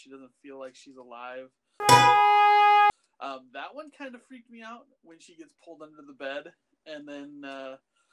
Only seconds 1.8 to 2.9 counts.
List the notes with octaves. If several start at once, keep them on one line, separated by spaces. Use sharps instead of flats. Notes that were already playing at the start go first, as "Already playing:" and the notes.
Already playing: G#4
B4